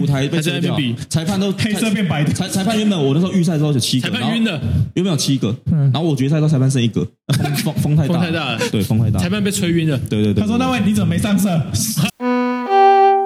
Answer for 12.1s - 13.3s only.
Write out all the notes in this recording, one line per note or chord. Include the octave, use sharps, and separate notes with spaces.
B3
G4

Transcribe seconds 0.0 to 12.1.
舞台被吹掉，裁判都黑色变白的。裁裁判原本我那时候预赛的时候有七个，裁判晕了，原本有七个，嗯。然后我决赛到裁判剩一个，风风风太大，风太大了。对，风太大，裁判被吹晕了，对对对，他说：“那位你怎么没上色？